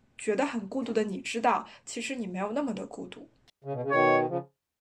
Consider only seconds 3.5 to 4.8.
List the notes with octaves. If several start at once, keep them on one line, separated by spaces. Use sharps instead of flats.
C#3
B2
C#3
B2 D#3 C#5
C#3 F3